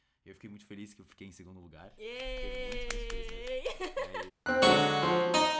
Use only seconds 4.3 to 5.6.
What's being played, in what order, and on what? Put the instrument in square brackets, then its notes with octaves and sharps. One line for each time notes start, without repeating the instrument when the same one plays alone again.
[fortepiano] C4 F#6
[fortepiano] D3 G#3 [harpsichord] F#3 C#6
[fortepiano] F3 C6
[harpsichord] D#4